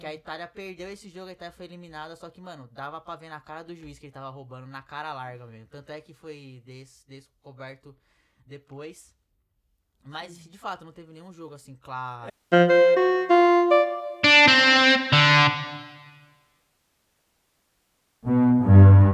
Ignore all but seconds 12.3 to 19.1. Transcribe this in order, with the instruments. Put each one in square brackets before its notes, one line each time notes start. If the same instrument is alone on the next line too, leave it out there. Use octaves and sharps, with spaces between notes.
[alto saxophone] F3
C5
F#4
F4
D5
[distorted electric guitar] D4
C4
D3
[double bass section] B2
G2